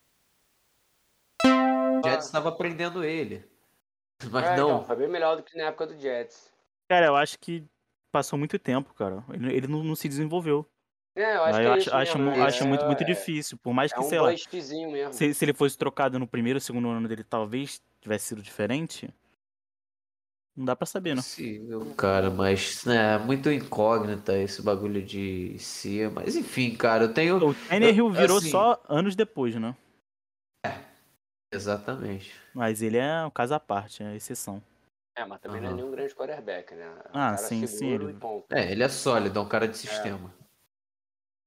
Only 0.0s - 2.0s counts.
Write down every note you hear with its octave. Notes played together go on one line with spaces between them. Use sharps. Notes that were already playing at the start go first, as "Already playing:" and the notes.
C4 E5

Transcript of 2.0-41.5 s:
Jets tava prendendo ele. Mas É, não. então, foi bem melhor do que na época do Jets. Cara, eu acho que passou muito tempo, cara. Ele, ele não, não se desenvolveu. É, eu acho eu é acho, isso acho, mesmo, né? acho muito, É- muito difícil. Por mais É que, um sei lá, se, se ele fosse trocado no primeiro ou segundo ano dele, talvez tivesse sido diferente. Não dá pra saber, não. Possível, cara, mas né, muito incógnita esse bagulho de si. Mas enfim, cara, eu tenho. O Tannehill virou assim- só anos depois, né? Exatamente. Mas ele é um caso à parte, é exceção. É, mas também não é nenhum grande quarterback, né? É um Ah, cara sim, sim, e ponto. É, ele é sólido, é um cara de sistema.